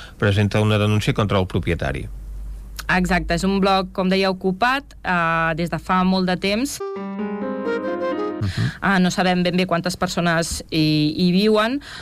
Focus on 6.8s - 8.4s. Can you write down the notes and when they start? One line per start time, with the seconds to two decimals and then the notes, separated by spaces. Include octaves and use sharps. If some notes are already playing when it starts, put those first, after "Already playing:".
Already playing: G4
6.96 G3
7.19 G#3
7.41 C4
7.65 D#4 A#4
7.82 F4 C5
8.00 C5
8.11 D#4
8.17 G#4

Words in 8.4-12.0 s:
Uh -huh. eh, no sabem ben bé quantes persones hi, hi viuen,